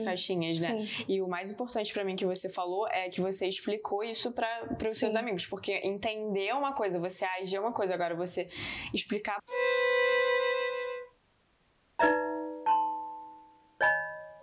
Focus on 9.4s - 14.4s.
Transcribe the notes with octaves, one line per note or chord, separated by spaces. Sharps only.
B4 C5
D#4 B4 D5 E5 A#5
A5 C6
C#5 D#5 G#5 B5